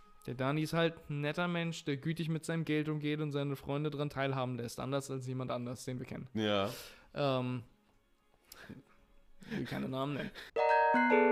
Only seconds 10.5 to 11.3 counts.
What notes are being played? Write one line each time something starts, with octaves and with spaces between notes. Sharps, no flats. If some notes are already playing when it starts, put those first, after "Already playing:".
A#4 D5 D#5 F#5 A#5
A#5 G6 G#6
B3 F#6 C7
G#4 A4 B4 D5 A5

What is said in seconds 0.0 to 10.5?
Der Dani ist halt ein netter Mensch, der gütig mit seinem Geld umgeht und seine Freunde daran teilhaben lässt. Anders als jemand anders, den wir kennen. Ja. Ähm, ich will keine Namen nennen.